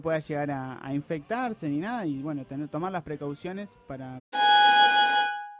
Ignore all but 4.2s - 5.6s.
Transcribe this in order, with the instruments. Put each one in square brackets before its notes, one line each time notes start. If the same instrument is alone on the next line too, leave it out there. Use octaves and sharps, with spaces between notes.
[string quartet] G#5 F#6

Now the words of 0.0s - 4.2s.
pueda llegar a, infectarse ni nada y bueno tener tomar las precauciones para